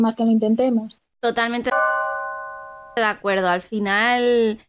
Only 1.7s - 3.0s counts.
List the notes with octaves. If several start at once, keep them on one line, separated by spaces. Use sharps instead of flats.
C#5 D#5 G5 C6 D6 F#6